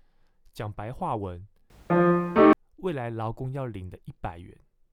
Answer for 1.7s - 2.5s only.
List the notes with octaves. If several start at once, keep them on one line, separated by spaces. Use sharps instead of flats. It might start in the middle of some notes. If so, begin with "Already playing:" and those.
F3
A3 D#4 G4